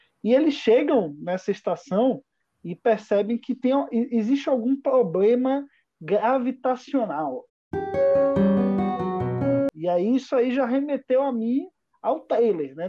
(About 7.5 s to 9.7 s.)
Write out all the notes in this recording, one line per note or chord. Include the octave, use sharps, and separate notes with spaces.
G4
C#5
C#4
G3
B3
F#4
F#3
B2
C#4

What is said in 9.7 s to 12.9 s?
E aí isso aí já remeteu a mim ao Taylor. Né?